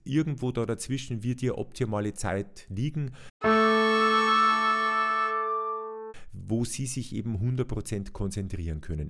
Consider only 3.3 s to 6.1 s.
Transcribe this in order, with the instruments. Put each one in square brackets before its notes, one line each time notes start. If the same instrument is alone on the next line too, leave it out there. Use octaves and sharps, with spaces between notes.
[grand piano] A3 [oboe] A4 [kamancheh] C#6 E6 [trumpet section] D6